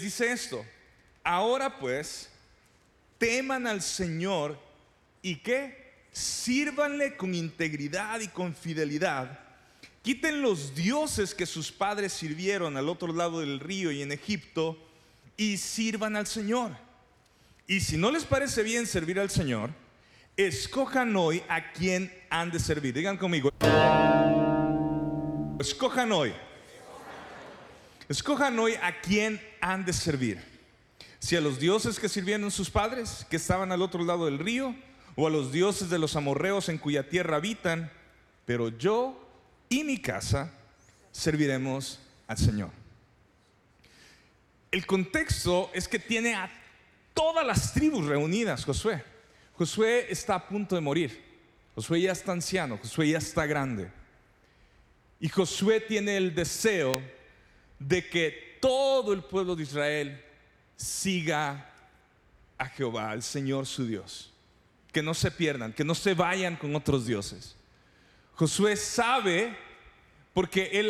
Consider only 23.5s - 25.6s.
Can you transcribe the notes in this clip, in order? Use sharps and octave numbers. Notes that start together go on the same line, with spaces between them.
D2 D#3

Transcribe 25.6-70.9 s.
escojan hoy. Escojan hoy a quien han de servir. Si a los dioses que sirvieron sus padres, que estaban al otro lado del río, o a los dioses de los amorreos en cuya tierra habitan, pero yo y mi casa serviremos al Señor. El contexto es que tiene a todas las tribus reunidas, Josué. Josué está a punto de morir. Josué ya está anciano, Josué ya está grande. Y Josué tiene el deseo de que todo el pueblo de Israel siga a Jehová, al Señor su Dios. Que no se pierdan, que no se vayan con otros dioses. Josué sabe, porque él